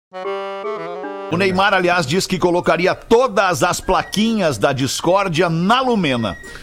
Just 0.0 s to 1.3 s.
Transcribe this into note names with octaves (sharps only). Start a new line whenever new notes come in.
F#3
G3 G4
A3 G#4
E3
F3
F#3
G3 D4